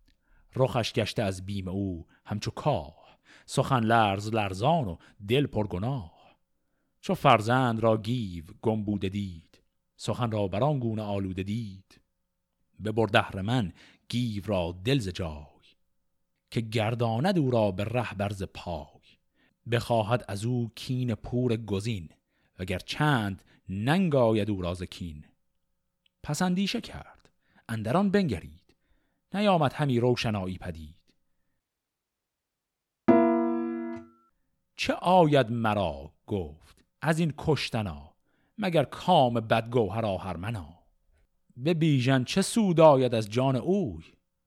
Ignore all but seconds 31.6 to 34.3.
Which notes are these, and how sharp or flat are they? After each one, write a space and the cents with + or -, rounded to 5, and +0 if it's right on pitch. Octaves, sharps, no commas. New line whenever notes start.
A#3 +35 E4 +30